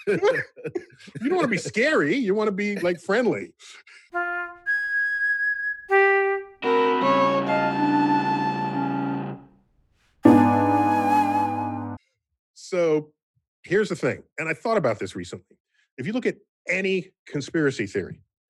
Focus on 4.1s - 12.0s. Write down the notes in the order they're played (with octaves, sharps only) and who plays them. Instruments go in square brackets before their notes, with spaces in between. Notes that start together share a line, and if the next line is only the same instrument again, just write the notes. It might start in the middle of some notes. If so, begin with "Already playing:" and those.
[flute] F4
G#6
G4
[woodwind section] C4 B5 [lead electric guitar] D4 F#4 [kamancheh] A#4
[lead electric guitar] C#3 G3 [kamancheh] C#5
[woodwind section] D#5 F5 [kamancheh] A5
[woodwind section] D4
C#4
[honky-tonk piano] G#2 B3 D4 [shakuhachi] G#5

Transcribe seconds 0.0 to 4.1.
you don't want to be scary. You want to be like friendly.